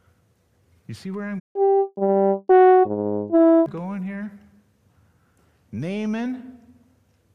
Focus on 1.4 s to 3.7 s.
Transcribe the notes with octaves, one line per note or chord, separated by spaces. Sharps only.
G4
G3
F#4
G#2
E4